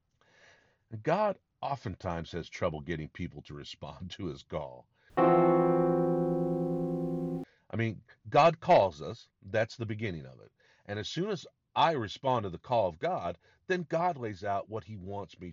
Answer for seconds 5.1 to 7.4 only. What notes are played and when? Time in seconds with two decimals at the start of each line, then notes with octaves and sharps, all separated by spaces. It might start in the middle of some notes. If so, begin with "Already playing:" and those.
5.17 E3 F3 C4 F#4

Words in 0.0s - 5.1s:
God oftentimes has trouble getting people to respond to his call.